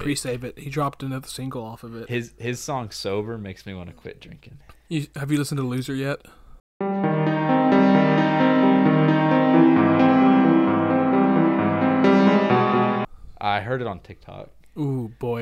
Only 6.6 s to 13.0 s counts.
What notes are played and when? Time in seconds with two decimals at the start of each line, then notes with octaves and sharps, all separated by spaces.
6.81 G3
7.04 D#3
7.26 D#4
7.49 C4
7.72 G3
7.95 D#3
8.18 D#4
8.40 C4
8.63 G3
8.85 D#3
9.08 D#4
9.31 C4
9.54 E3
9.76 G#2
9.99 C4
10.22 G3
10.45 E3
10.67 G#2
10.90 C4
11.13 G3
11.36 E3
11.59 G#2
11.81 C4
12.04 G3
12.27 G#3
12.50 B2
12.73 B2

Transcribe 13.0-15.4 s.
I heard it on TikTok. Ooh, boy,